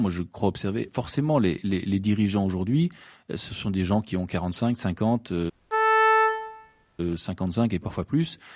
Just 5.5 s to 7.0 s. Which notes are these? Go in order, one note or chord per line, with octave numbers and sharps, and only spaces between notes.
A4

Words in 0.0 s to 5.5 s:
Moi, je crois observer forcément les, les, les dirigeants aujourd'hui, ce sont des gens qui ont 45, 50,